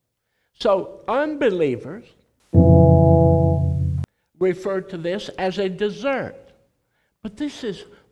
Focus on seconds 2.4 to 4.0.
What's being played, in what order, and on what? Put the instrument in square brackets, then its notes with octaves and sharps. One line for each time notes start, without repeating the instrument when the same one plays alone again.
[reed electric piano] F2 A#2 C#3 [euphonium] E3